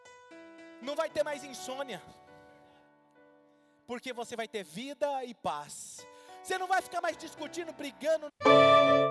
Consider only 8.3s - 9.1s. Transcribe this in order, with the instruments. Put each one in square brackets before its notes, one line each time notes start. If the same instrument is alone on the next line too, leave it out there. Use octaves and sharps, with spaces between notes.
[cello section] C#3 D5 [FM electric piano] C#4 A4 C5 [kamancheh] E5 D6